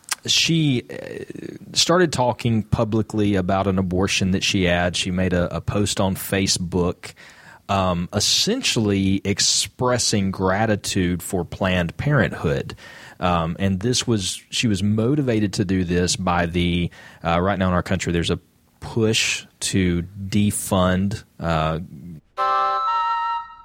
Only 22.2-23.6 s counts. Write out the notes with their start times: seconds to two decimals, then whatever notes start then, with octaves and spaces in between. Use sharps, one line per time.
22.38 G4 C5 D5 E6
22.87 A#5